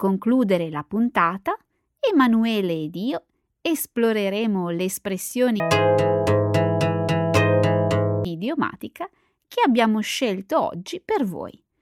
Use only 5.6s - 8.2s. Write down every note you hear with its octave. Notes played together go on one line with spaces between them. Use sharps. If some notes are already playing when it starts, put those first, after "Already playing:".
Already playing: E3 D#5
G#2 G#4 C5
E3
G#2
E3
E3
E3
G#2 C5 D#5
E3
G#2